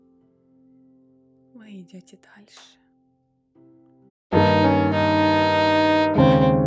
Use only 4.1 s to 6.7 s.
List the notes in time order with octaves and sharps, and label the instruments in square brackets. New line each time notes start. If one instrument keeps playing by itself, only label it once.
[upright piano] G2 D#3 A#3 [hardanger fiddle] D#4
[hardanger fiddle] C#4
D#4
[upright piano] D#2 C#3 G#3 [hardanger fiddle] C4